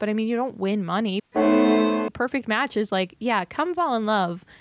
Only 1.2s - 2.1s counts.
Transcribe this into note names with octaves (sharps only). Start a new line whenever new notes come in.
A3 B3 D#4 A4 C5 C#5 F#5